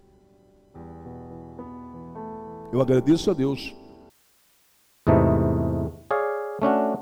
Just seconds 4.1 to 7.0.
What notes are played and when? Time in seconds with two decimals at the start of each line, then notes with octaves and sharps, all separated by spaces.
5.07 E2 G#2 C3 E3 A3 D#4
6.11 G#4 C#5 D5 F5
6.62 A3 C#4 D4 F#4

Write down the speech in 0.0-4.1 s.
eu agradeço a Deus